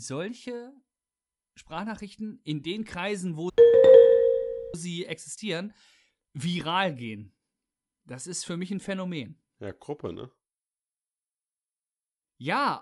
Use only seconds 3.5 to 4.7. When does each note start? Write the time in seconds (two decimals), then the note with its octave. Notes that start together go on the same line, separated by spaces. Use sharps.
3.58 A#4
3.74 C5
3.84 C5
3.94 A#4